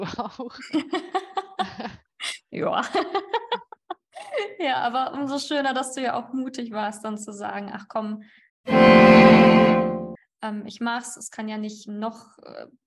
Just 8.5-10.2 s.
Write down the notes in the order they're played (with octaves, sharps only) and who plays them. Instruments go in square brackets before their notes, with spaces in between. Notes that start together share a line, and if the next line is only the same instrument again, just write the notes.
[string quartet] D#2 D3 F3 A3 C4